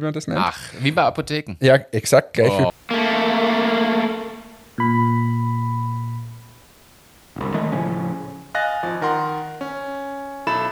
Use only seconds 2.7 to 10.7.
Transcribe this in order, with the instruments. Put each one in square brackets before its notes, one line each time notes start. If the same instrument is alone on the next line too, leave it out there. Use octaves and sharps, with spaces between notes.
[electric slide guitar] A3 A#3
[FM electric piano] A#2 B5
[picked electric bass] D1 C2
D#3 G#3 A3
A2 C#3 F3 C#4
[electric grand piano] D#5 F5 G#5 F#6 A6 A#6
G#1 F3 A6
D#3 A#4 F#5 C6
C#4
B1 E4 A4 B5 A6 E7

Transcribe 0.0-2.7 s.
wie man das nennt. Ach, wie bei Apotheken. Ja, exakt gleich wie Oh.